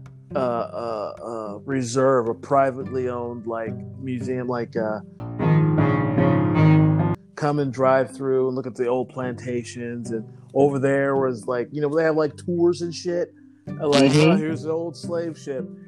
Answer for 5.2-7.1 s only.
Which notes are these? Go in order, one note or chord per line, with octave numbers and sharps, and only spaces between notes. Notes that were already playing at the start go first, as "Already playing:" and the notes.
Already playing: A#1
G#2 D#3 F3
A#1 C#3
G#2 C#3 F3
G#1 D#3
F3